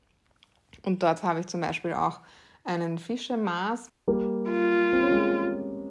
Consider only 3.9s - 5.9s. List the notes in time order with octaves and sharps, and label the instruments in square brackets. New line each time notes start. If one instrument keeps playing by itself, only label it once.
[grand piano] G3 A#3
[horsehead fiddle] F4
[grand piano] C4
C#4
G#3 C4